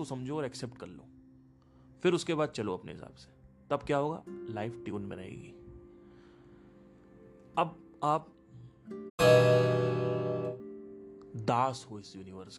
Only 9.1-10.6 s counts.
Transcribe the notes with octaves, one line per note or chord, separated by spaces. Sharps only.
G2 B2 D#3 E3 G#5 D#6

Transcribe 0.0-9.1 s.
समझो और एक्सेप्ट कर लो। फिर उसके बाद चलो अपने हिसाब से। तब क्या होगा? लाइफ ट्यून में रहेगी। अब आप